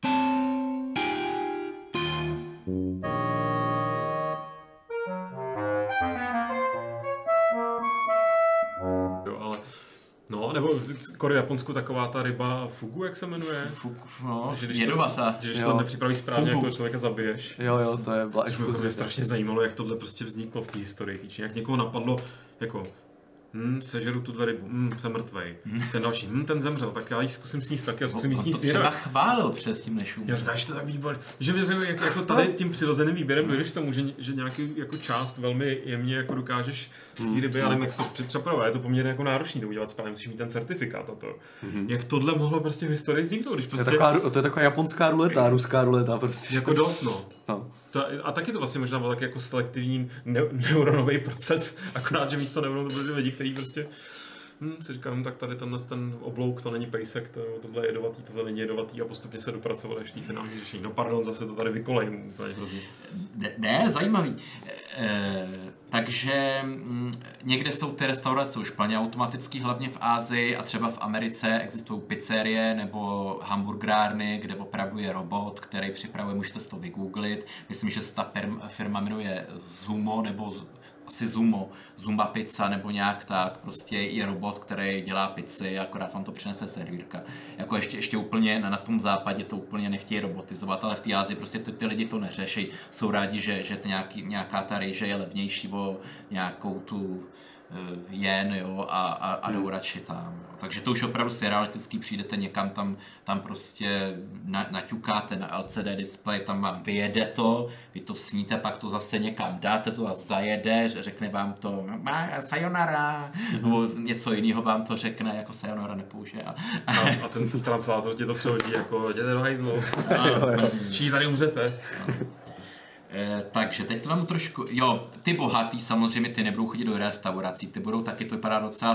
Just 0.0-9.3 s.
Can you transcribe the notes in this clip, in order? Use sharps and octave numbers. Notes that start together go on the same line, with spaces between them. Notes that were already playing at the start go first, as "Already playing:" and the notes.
C4 C#5 A5
D#4 F4 G4 G#4 G5 G#5
D#2 F4 C6
F#2
A#1 D#3 C#5 D#5
A#4
F#3
C3
G#2
G5
F2
B3
A#3
C5
A#2
C#5
E5
A#3
C#6
E5
F#2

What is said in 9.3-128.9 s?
jo, ale... No, nebo v Korea, Japonsku taková ta ryba fugu, jak se jmenuje? Fuk, no, Že když jedovatá. To, že když Jo. to nepřipravíš správně, Fugu. jak toho člověka zabiješ. Jo, jo, to je byla Což mě strašně zajímalo, jak tohle prostě vzniklo v té historii týče. Jak někoho napadlo, jako, hm, sežeru tuhle rybu, hm, jsem mrtvej. Ten další, hm, ten zemřel, tak já ji zkusím sníst taky a zkusím ji On to sníst třeba chválil před tím, než umřel. Já říkám, že to tak výborné. Že mě zajímá, jak, jako tady tím přirozeným výběrem dojdeš tomu, že, že nějaký jako část velmi jemně jako dokážeš z té ryby, ale jak to přepravovat, je to poměrně jako náročný to udělat správně, musíš mít ten certifikát a to. Jak tohle mohlo prostě v historii vzniknout, když To je, prostě taková, to je taková japonská ruleta, ruská ruleta prostě. jako dost, no. No. To, a taky to vlastně možná byl tak jako selektivní ne, neuronový proces, akorát, že místo neuronů to byli lidi, kteří prostě hm, si říkám, tak tady tenhle ten oblouk, to není pejsek, to, tohle je jedovatý, tohle není jedovatý a postupně se dopracovali až té finální řešení. No pardon, zase to tady vykolejím úplně hrozně. Ne, ne zajímavý. E, takže mm, někde jsou ty restaurace už plně automatický, hlavně v Ázii a třeba v Americe existují pizzerie nebo hamburgerárny, kde opravdu je robot, který připravuje, můžete si to vygooglit. Myslím, že se ta firma, jmenuje Zumo nebo asi Zumo, Zumba pizza nebo nějak tak, prostě je robot, který dělá pizzy, akorát vám to přinese servírka. Jako ještě, ještě úplně na, na tom západě to úplně nechtějí robotizovat, ale v té Ázii prostě ty, ty lidi to neřeší. Jsou rádi, že, že nějaký, nějaká ta rejže je levnější o nějakou tu jen, jo, a, a, a jdou radši tam. Takže to už opravdu surrealistický, přijdete někam, tam, tam prostě na, naťukáte na LCD display, tam vám vyjede to, vy to sníte, pak to zase někam dáte to a zajede, řekne vám to "Ma- sayonara, nebo něco jiného vám to řekne, jako sayonara nepoužije. A, A, a ten translátor ti to přehodí jako jděte do hajzlu, čí tady umřete. Eh, takže teď to vám trošku, jo, ty bohatý samozřejmě, ty nebudou chodit do restaurací, ty budou taky, to vypadá docela